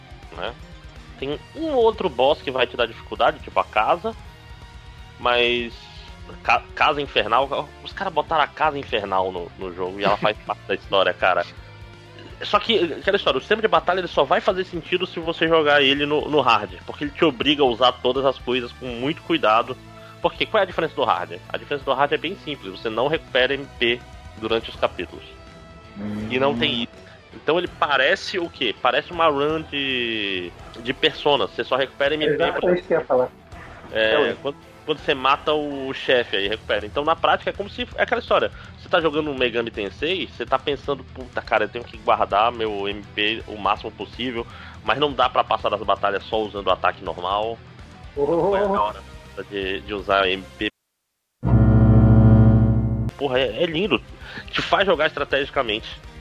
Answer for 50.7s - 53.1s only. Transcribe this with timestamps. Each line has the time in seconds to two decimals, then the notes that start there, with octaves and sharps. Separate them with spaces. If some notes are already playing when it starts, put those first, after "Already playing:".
51.44 B1 A2